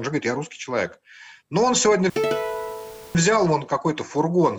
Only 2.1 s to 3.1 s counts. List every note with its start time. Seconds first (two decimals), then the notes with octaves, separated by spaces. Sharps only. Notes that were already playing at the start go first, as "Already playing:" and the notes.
2.16 A4
2.23 E5
2.31 B4